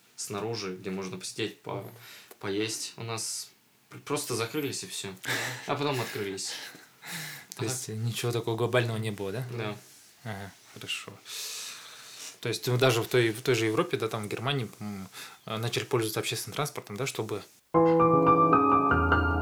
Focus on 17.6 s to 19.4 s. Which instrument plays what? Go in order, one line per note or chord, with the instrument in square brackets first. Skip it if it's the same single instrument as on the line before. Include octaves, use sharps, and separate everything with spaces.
[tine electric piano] E3 [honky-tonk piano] C6
[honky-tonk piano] D6
[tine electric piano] C#3
[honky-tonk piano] D6
[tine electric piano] C#3 [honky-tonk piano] D#6
[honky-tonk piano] D6
[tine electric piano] E2 [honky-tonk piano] F6
[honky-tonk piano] F6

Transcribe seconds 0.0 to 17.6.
снаружи, где можно посидеть, по, поесть. У нас просто закрылись и все. А потом открылись. То есть ничего такого глобального не было, да? Да. Ага, хорошо. То есть ну, даже в той, в той же Европе, да, там в Германии, э, начали пользоваться общественным транспортом, да, чтобы,